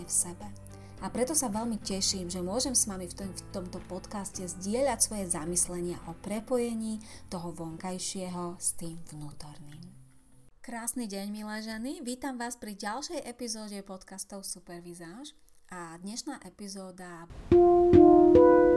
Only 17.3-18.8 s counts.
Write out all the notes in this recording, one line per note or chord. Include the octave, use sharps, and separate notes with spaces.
F4
D#4 F4
B4